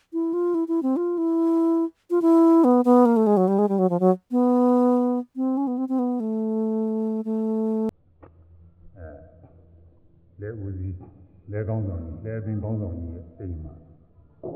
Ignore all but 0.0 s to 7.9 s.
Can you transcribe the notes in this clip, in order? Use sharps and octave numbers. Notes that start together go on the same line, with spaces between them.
E4
F4
E4
E4
C4
F4
E4
F4
E4
B3
B3
A#3
A3
G#3
F#3
G3
G#3
G3
F#3
F3
F#3
B3
C4
C#4
B3
C4
C4
B3
A3
A3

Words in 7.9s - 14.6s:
အဲလဲဦးစီးလဲကောင်းဆောင်ကြီးလဲအသိကောင်းဆောင်ကြီးရဲ့အိမ်မှာ